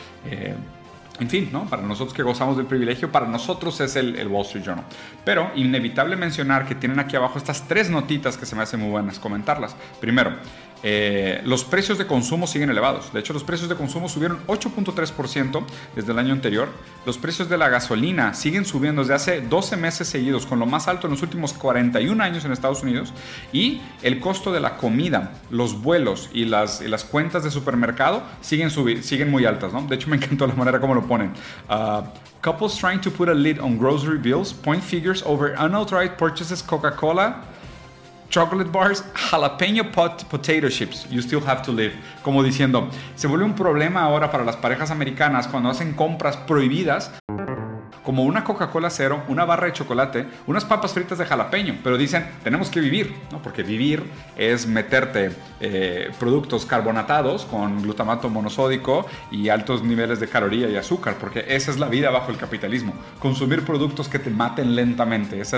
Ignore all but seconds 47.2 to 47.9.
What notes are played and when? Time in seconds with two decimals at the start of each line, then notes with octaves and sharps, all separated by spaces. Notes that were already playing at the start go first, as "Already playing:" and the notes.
47.29 G#2
47.38 G3
47.48 C3
47.57 A2